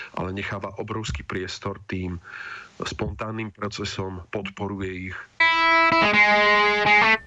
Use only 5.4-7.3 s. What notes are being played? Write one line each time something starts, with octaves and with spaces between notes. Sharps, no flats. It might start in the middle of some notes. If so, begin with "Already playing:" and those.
Already playing: E4
E4
G#3
G#3
G#3
A3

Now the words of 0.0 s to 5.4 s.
ale necháva obrovský priestor tým spontánnym procesom, podporuje ich,